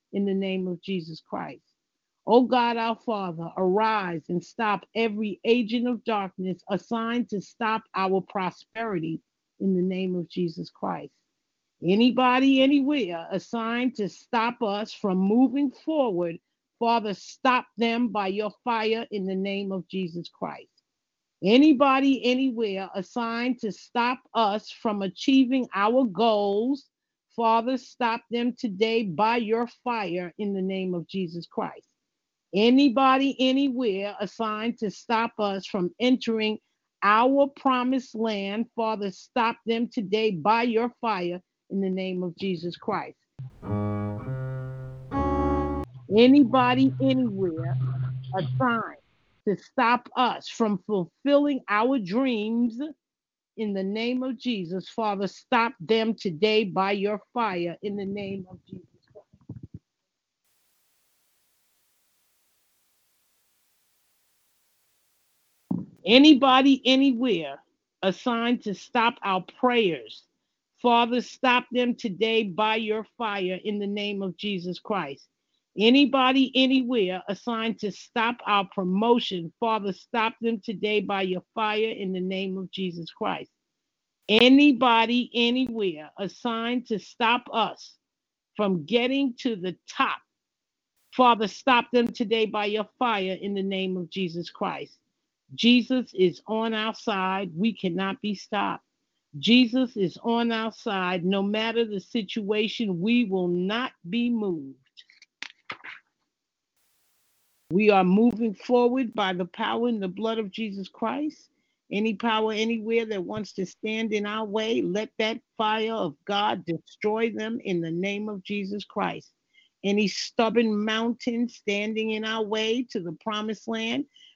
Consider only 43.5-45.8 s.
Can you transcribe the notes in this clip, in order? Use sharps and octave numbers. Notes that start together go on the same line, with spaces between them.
G#2
C3
D2 C#4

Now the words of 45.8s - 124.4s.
Anybody, anywhere assigned to stop us from fulfilling our dreams in the name of Jesus, Father, stop them today by your fire in the name of Jesus. Anybody, anywhere assigned to stop our prayers, Father, stop them today by your fire in the name of Jesus Christ. Anybody, anywhere assigned to stop our promotion, Father, stop them today by your fire in the name of Jesus Christ. Anybody, anywhere assigned to stop us from getting to the top, Father, stop them today by your fire in the name of Jesus Christ. Jesus is on our side. We cannot be stopped. Jesus is on our side. No matter the situation, we will not be moved. We are moving forward by the power and the blood of Jesus Christ. Any power anywhere that wants to stand in our way, let that fire of God destroy them in the name of Jesus Christ. Any stubborn mountain standing in our way to the promised land,